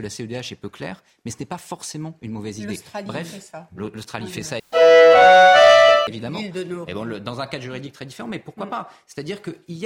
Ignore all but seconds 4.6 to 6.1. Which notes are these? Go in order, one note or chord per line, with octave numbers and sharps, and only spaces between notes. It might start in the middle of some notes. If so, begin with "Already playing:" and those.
B4 E5
C#5 F#5
D5 E5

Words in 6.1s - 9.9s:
évidemment. Et bon, dans un cadre juridique très différent, mais pourquoi mmh. pas? C'est-à-dire qu'il y